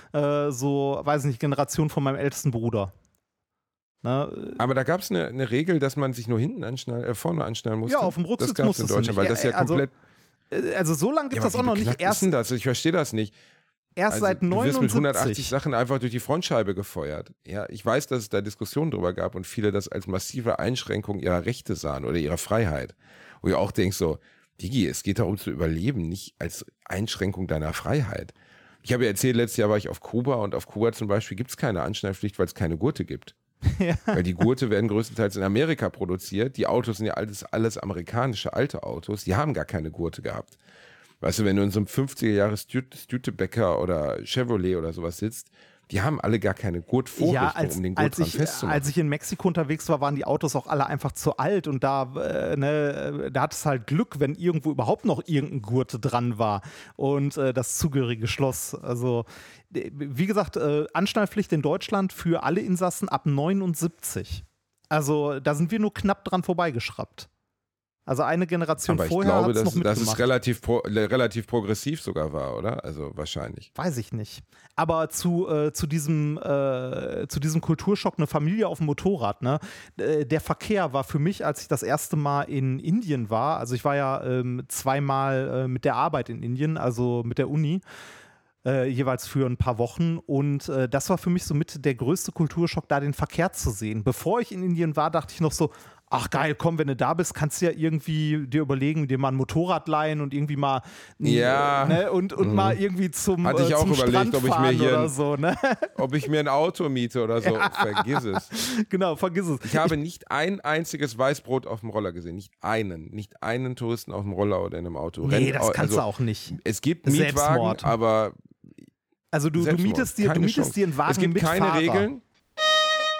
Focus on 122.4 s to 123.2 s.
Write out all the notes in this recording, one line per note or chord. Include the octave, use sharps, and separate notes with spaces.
D#5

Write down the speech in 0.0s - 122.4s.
äh, so, weiß nicht, Generation von meinem ältesten Bruder. Na, äh, aber da gab es eine, eine, Regel, dass man sich nur hinten anschnallen, äh, vorne anschnallen musste. Ja, auf dem Rücksitz das musste in Deutschland, weil das ja also, komplett. Äh, also so lange gibt es ja, das auch noch nicht. Erst das? Ich verstehe das nicht. Erst also, seit 79. Du wirst mit 180 Sachen einfach durch die Frontscheibe gefeuert. Ja, ich weiß, dass es da Diskussionen drüber gab und viele das als massive Einschränkung ihrer Rechte sahen oder ihrer Freiheit. Wo ihr auch denkst so, Digi, es geht darum zu überleben, nicht als Einschränkung deiner Freiheit. Ich habe ja erzählt, letztes Jahr war ich auf Kuba und auf Kuba zum Beispiel gibt es keine Anschnallpflicht, weil es keine Gurte gibt. Ja. Weil die Gurte werden größtenteils in Amerika produziert. Die Autos sind ja alles, alles amerikanische alte Autos. Die haben gar keine Gurte gehabt. Weißt du, wenn du in so einem 50er Jahre Studebaker oder Chevrolet oder sowas sitzt, die haben alle gar keine Gurtvorrichtung, ja, als, um den Gurt dran ich, festzumachen. als ich in Mexiko unterwegs war, waren die Autos auch alle einfach zu alt und da, äh, ne, da hat es halt Glück, wenn irgendwo überhaupt noch irgendein Gurt dran war und äh, das zugehörige Schloss. Also, äh, wie gesagt, äh, Anschnallpflicht in Deutschland für alle Insassen ab 79. Also, da sind wir nur knapp dran vorbeigeschraubt. Also eine Generation Aber vorher hat es noch dass, dass mitgemacht. es relativ, pro, relativ progressiv sogar war, oder? Also wahrscheinlich. Weiß ich nicht. Aber zu, äh, zu, diesem, äh, zu diesem Kulturschock, eine Familie auf dem Motorrad, ne? Äh, der Verkehr war für mich, als ich das erste Mal in Indien war, also ich war ja ähm, zweimal äh, mit der Arbeit in Indien, also mit der Uni, äh, jeweils für ein paar Wochen. Und äh, das war für mich so mit der größte Kulturschock, da den Verkehr zu sehen. Bevor ich in Indien war, dachte ich noch so, ach geil, komm, wenn du da bist, kannst du ja irgendwie dir überlegen, dir mal ein Motorrad leihen und irgendwie mal Ja. ne, und, und mal irgendwie zum, Hatte ich äh, auch zum überlegt, Strand ob ich mir hier ein- so, ne? Ob ich mir ein Auto miete oder so, vergiss es. genau, vergiss es. Ich habe nicht ein einziges Weißbrot auf dem Roller gesehen. Nicht einen. Nicht einen Touristen auf dem Roller oder in einem Auto. nee, Rennt das kannst also, du auch nicht. Es gibt Selbstmord. Mietwagen, aber Also du, du Selbstmord. mietest dir, du mietest Chance. dir einen Wagen Es gibt mit keine Fahrer. Regeln.